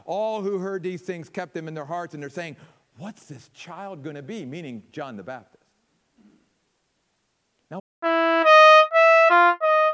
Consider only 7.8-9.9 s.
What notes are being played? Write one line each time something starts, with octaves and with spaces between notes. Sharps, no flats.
E4
D#5
E5
F4
D#5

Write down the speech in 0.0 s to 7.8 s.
All who heard these things kept them in their hearts, and they're saying, What's this child going to be? Meaning John the Baptist. Now,